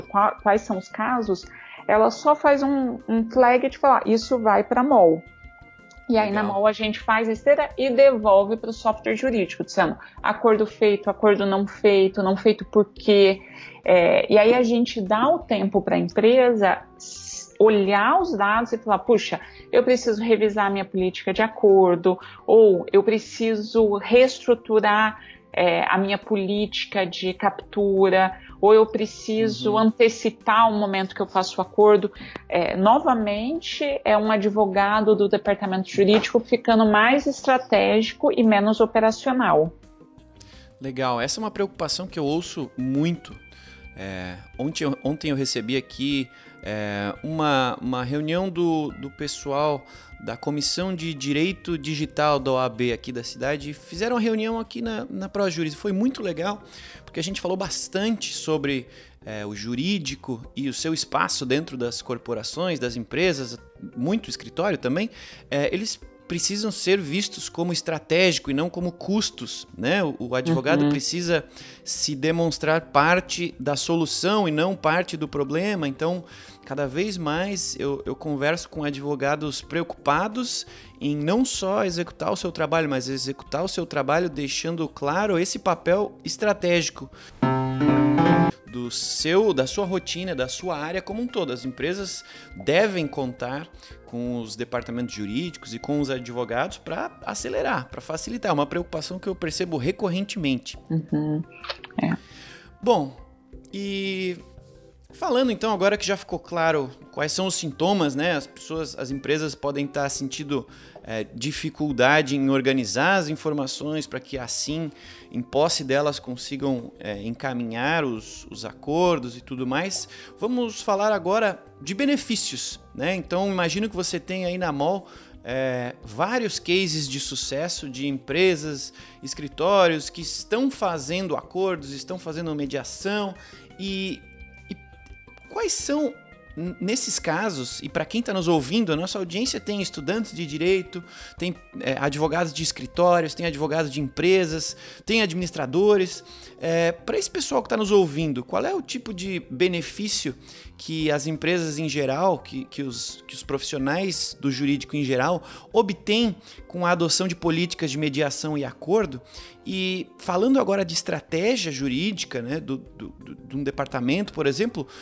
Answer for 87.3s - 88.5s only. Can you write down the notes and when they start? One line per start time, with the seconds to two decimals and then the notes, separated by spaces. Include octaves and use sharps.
87.43 C3
87.80 D3
87.88 C3
87.96 D3
88.18 E3
88.25 F3
88.32 E3